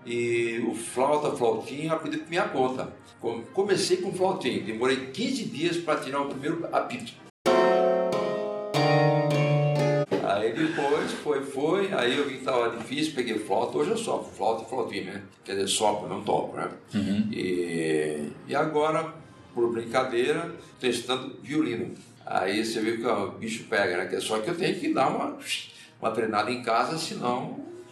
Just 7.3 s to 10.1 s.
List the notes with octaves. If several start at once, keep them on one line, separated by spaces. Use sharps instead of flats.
F#3 A3 C4
G#3
D3 D#3 F5 A#5
D3 C#5
D4 G#4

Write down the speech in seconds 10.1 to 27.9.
Aí depois foi, foi, aí eu vi que estava difícil, peguei flauta, hoje eu sopro, flauta e flautinha, né? Quer dizer, sopro, não toco, né? E, e agora por brincadeira, testando violino. Aí você vê que ó, o bicho pega, né? Só que eu tenho que dar uma, uma treinada em casa, senão